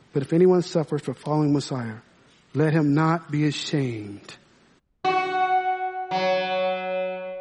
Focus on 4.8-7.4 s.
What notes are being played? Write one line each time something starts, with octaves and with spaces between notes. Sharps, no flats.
F#4
F#3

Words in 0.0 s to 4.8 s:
But if anyone suffers for following Messiah, let him not be ashamed,